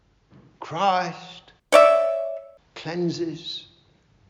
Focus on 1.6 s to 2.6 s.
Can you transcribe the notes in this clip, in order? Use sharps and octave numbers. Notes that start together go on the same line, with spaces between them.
C#5 D5 E5